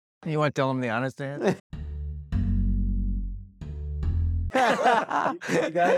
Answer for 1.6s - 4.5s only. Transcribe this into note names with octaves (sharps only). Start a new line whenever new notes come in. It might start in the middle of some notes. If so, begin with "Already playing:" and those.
D2
F#1 G3
D2
E1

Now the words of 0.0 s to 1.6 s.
You want to tell them the honest answer?